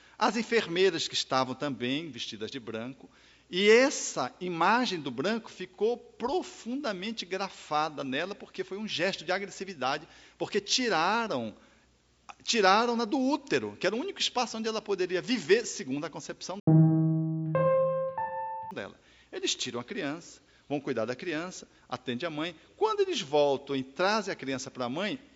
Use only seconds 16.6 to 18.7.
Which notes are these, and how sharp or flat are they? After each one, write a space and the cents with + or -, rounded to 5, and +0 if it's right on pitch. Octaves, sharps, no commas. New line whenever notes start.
D#3 +45
C5 +20
A5 +15